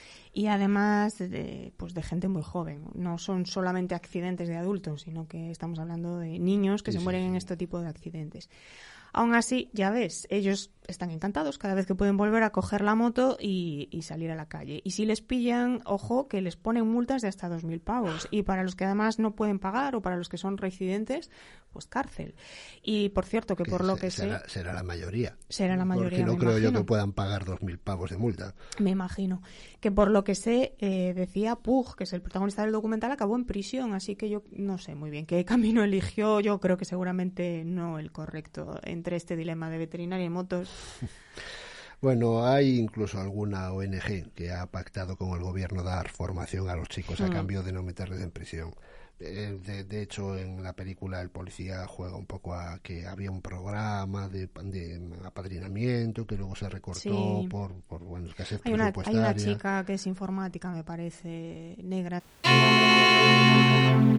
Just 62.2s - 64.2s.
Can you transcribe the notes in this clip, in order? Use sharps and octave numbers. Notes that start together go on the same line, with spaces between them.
C3 A3 F4 F#4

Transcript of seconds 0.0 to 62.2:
Y además de, pues de gente muy joven. No son solamente accidentes de adultos, sino que estamos hablando de niños que Sí, se sí, mueren en este tipo de accidentes. Aún así, ya ves, ellos están encantados cada vez que pueden volver a coger la moto y, y salir a la calle. Y si les pillan, ojo, que les ponen multas de hasta 2.000 pavos. Y para los que además no pueden pagar o para los que son reincidentes, pues cárcel. Y por cierto, que por lo que sé, será, será la mayoría. Será la mayoría, Porque no me creo yo que puedan pagar 2.000 pavos de multa. Me imagino. Que por lo que sé, eh, decía Pug, que es el protagonista del documental, acabó en prisión, así que yo no sé muy bien qué camino eligió. Yo creo que seguramente no el correcto entre este dilema de veterinaria y motos. Bueno, hay incluso alguna ONG que ha pactado con el gobierno dar formación a los chicos a Mm. cambio de no meterles en prisión. Eh, De, de hecho, en la película el policía juega un poco a que había un programa de, de apadrinamiento que luego se recortó Sí. por, por bueno, escasez Hay una, hay una chica que es informática, me parece, negra,